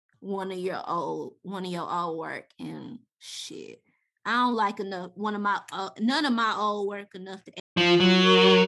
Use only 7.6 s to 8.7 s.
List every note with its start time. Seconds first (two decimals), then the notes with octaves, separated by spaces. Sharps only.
7.77 F3
7.88 F4
8.00 F#3
8.23 A#4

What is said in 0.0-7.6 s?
one of your old one of your old work and shit. I don't like enough one of my uh, none of my old work enough to